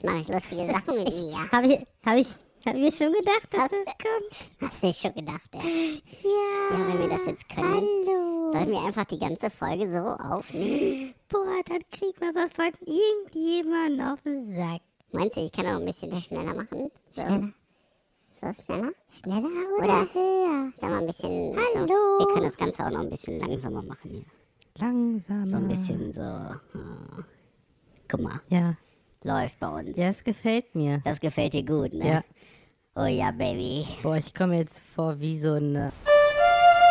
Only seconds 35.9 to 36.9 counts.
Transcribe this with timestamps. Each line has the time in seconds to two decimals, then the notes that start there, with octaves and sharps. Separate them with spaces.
36.07 D5
36.40 F5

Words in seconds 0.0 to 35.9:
mache ich lustige Sachen mit mir. Habe ich, hab ich, hab ich mir schon gedacht, dass es kommt. Hast du schon gedacht, ja? Ja. Ja, wenn wir das jetzt können, Hallo. sollten wir einfach die ganze Folge so aufnehmen? Boah, dann kriegen wir aber von irgendjemandem auf den Sack. Meinst du, ich kann auch ein bisschen schneller machen? So. Schneller. So schneller? Schneller oder, Oder- höher? Sag mal ein bisschen. Hallo. So. Wir können das Ganze auch noch ein bisschen langsamer machen hier. Langsamer. So ein bisschen so. äh, Guck mal, Ja, läuft bei uns. das gefällt mir. Das gefällt dir gut, ne? Ja. Oh ja, Baby. Boah, ich komme jetzt vor wie so eine,